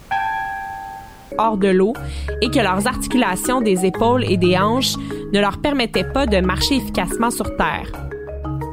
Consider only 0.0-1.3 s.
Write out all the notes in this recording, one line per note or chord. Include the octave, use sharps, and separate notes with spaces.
G5 A5 G#6